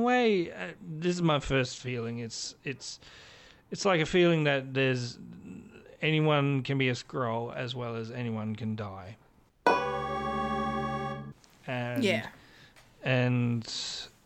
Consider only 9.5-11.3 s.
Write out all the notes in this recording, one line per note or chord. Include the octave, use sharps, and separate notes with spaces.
C#2 D3 A3 G4 B4 C#5 C#6